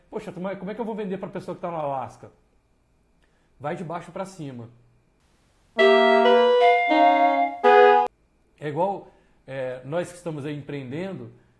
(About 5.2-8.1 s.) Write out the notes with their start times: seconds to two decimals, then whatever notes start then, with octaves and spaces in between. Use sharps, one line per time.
5.79 A#3 G4 E5
6.25 B4
6.61 F5
6.90 C#4 D#4
7.64 B3 G#4 B4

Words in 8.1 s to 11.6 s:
É igual é, nós que estamos aí empreendendo,